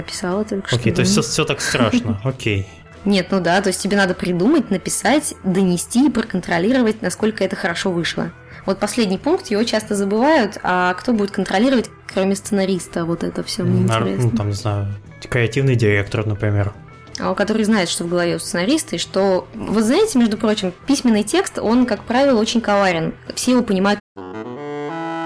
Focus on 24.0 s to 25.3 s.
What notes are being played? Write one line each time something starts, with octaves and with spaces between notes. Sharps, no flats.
G2
F#2
A2
B2
D3
E3